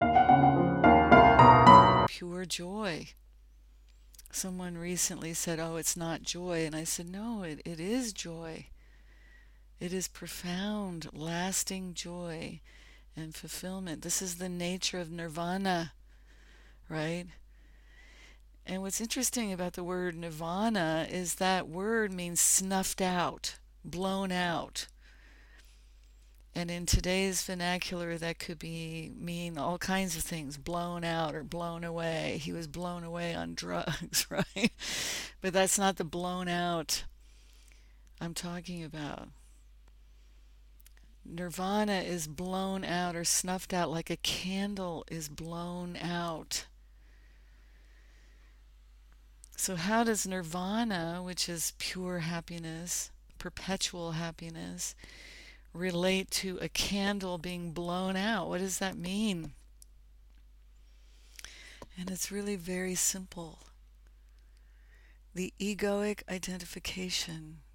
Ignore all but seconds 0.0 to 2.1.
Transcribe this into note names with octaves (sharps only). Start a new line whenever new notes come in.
D#2 F5
F#5
C#3 F#5
F#5
F3
D#2 F5
C2 F5
B2 A#5
F#3 B5